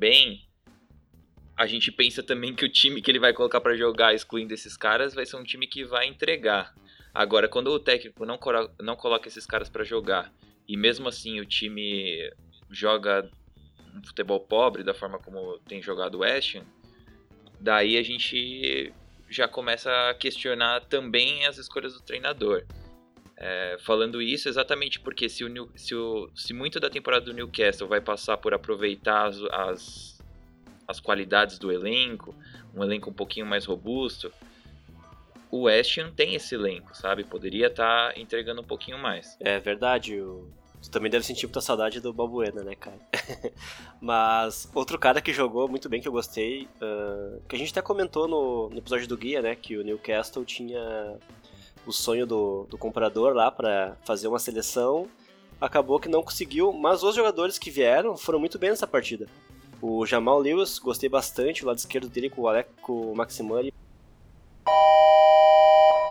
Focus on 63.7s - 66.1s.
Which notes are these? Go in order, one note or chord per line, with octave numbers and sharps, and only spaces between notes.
D#5 G5 B5